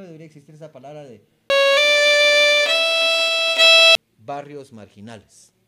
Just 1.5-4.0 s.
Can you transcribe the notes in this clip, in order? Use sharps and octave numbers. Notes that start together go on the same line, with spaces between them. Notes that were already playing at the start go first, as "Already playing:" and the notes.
Already playing: C#5
D5
E5
E5